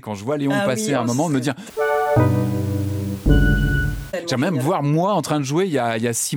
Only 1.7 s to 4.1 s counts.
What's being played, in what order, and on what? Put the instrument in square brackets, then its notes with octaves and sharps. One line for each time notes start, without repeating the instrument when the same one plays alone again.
[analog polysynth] A4 D5 F#5
[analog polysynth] G2 [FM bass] B2 [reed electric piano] D#4 B4
[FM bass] G1 [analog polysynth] C#2 F#6 [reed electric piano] F#2 A2 D3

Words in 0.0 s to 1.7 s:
Quand je vois Léon Ah passer oui, à un oh, moment, de me dire,